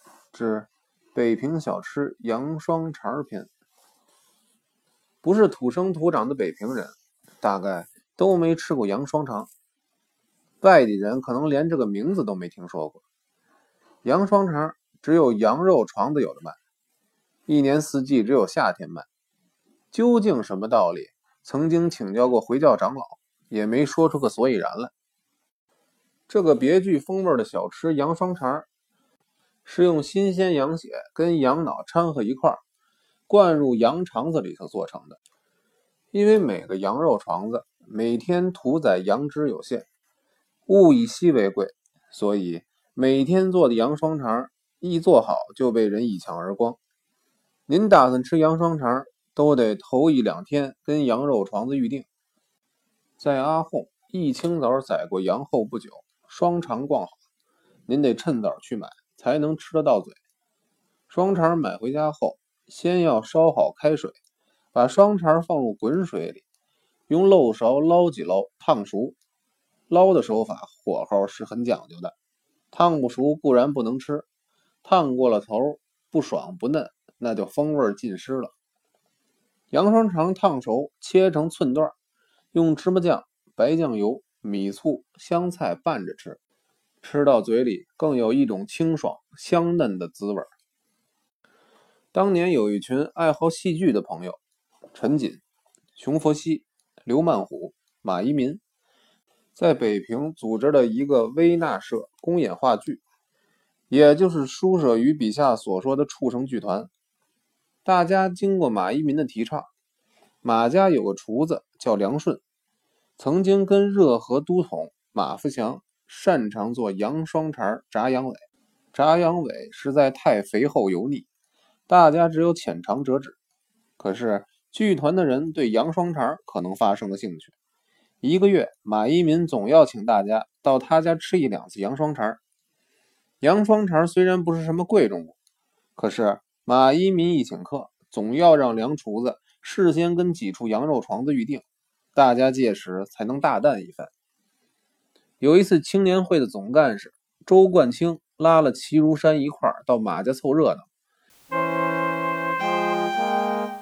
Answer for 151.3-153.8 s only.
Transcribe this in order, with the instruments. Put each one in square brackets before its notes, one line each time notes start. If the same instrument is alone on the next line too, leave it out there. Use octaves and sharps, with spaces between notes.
[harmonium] E3 C#4 [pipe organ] C5
[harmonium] F3 G#3 [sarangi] G5
[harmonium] G#3 A#3